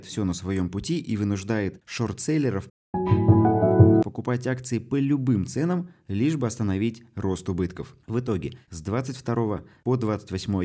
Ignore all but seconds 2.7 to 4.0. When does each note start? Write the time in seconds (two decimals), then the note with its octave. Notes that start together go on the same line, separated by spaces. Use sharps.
2.94 F#3 G#5
3.07 A2 B5
3.28 A2 G#5
3.45 A3 F#5
3.62 F#3 E5
3.79 A2 A4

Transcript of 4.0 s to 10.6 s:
покупать акции по любым ценам, лишь бы остановить рост убытков. В итоге с 22 по 28